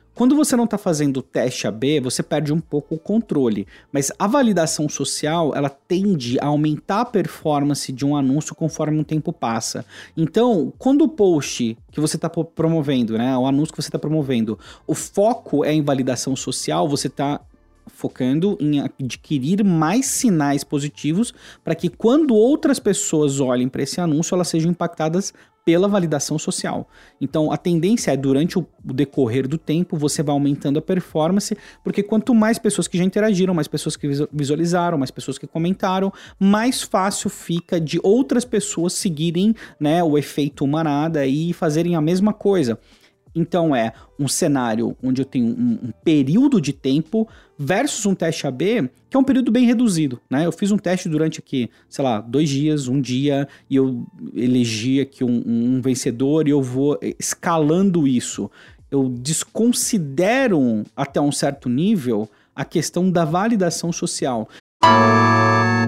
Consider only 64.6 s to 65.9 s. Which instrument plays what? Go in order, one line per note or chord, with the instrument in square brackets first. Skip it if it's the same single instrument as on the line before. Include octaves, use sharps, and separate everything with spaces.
[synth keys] A2 A#3 [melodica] F#3 C#5 A5 [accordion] E4 D6 [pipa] B5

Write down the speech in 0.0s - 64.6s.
Quando você não está fazendo o teste AB, você perde um pouco o controle. Mas a validação social, ela tende a aumentar a performance de um anúncio conforme o tempo passa. Então, quando o post que você está promovendo, né, o anúncio que você está promovendo, o foco é em validação social, você está focando em adquirir mais sinais positivos para que quando outras pessoas olhem para esse anúncio, elas sejam impactadas pela validação social. Então, a tendência é, durante o decorrer do tempo, você vai aumentando a performance, porque quanto mais pessoas que já interagiram, mais pessoas que visualizaram, mais pessoas que comentaram, mais fácil fica de outras pessoas seguirem né, o efeito manada e fazerem a mesma coisa. Então é um cenário onde eu tenho um, um, período de tempo versus um teste AB, que é um período bem reduzido, né? Eu fiz um teste durante aqui, sei lá, dois dias, um dia, e eu elegi aqui um, um vencedor e eu vou escalando isso. Eu desconsidero até um certo nível a questão da validação social.